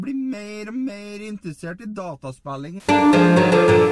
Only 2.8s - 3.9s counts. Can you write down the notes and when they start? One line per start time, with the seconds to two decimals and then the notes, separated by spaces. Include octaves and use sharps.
2.89 A#3 D4
3.13 F3 G#3
3.36 D#3 F#3
3.52 D3 F3
3.68 A#2 D3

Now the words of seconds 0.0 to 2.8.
blir mer og mer interessert i dataspilling